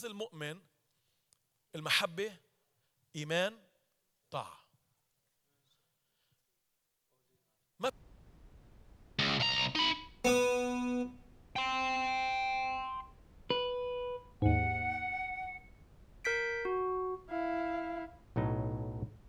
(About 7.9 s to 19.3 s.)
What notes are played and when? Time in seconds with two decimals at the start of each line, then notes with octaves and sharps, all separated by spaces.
9.19 C#2
9.40 C2 A#5
9.75 D#4 B5
10.25 B3 D#6
11.56 G5 C6
13.50 B4
14.42 D#2 G#2 F#5
16.25 A#4 G6 B6 D7
16.65 F#4
17.30 E4 F5
18.36 B1 A2 F#3 D#4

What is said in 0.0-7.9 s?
المؤمن المحبة إيمان طاعة. ما